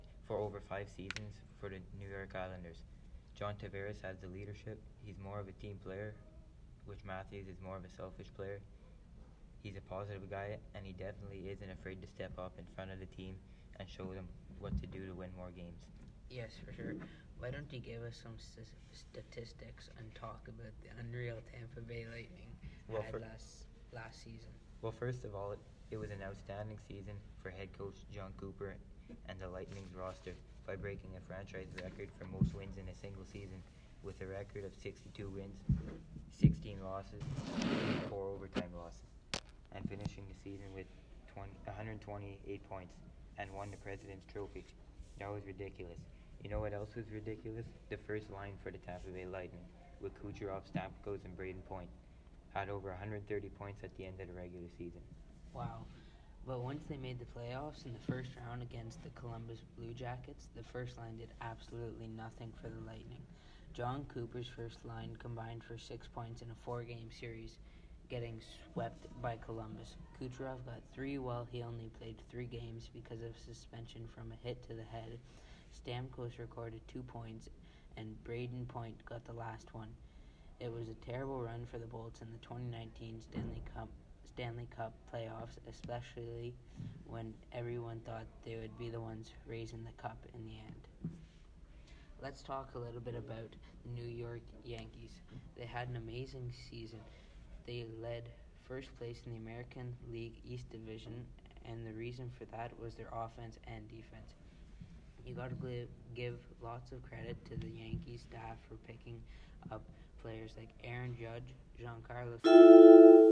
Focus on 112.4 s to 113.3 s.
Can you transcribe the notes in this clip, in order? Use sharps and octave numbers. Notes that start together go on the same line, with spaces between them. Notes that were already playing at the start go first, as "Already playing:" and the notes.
E4 F4 A4 E5 G5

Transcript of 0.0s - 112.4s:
for over five seasons for the New York Islanders. John Tavares has the leadership. He's more of a team player, which Matthews is more of a selfish player. He's a positive guy, and he definitely isn't afraid to step up in front of the team and show them what to do to win more games. Yes, for sure. Why don't you give us some st- statistics and talk about the unreal Tampa Bay Lightning Well, had for- last last season? Well, first of all, it, it was an outstanding season for head coach Jon Cooper and the Lightning's roster by breaking a franchise record for most wins in a single season with a record of 62 wins, 16 losses, and 4 overtime losses, and finishing the season with 20, 128 points and won the President's Trophy. That was ridiculous. You know what else was ridiculous? The first line for the Tampa Bay Lightning with Kucherov, Stamkos, and Brayden Point had over 130 points at the end of the regular season. Wow. But once they made the playoffs in the first round against the Columbus Blue Jackets, the first line did absolutely nothing for the Lightning. Jon Cooper's first line combined for six points in a four game series, getting swept by Columbus. Kucherov got three while he only played three games because of suspension from a hit to the head. Stamkos recorded two points, and Brayden Point got the last one. It was a terrible run for the Bolts in the 2019 Stanley Cup Stanley Cup playoffs, especially when everyone thought they would be the ones raising the cup in the end. Let's talk a little bit about the New York Yankees. They had an amazing season. They led first place in the American League East Division, and the reason for that was their offense and defense. You got to give lots of credit to the Yankees staff for picking up players like Aaron Judge, Giancarlo